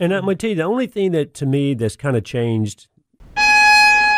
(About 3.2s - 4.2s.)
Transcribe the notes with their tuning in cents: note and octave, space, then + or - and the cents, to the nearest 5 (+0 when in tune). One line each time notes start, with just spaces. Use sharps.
G#5 +20